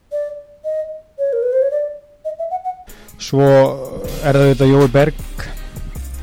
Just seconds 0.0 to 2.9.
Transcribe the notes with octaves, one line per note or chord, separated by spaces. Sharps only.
D5
D#5
C#5
A#4
B4
C5
C#5
D5
D#5
E5
F#5
F#5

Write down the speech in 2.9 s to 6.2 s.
Svo er það þetta Jói Berg.